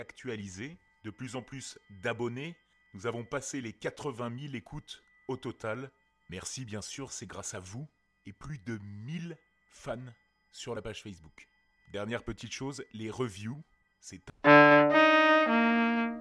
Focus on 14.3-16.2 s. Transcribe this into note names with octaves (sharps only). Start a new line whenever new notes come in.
D3
D#4
A#3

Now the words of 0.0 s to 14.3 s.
actualisé. De plus en plus d'abonnés, nous avons passé les 80 000 écoutes au total. Merci bien sûr, c'est grâce à vous et plus de 1000 fans sur la page Facebook. Dernière petite chose, les reviews, c'est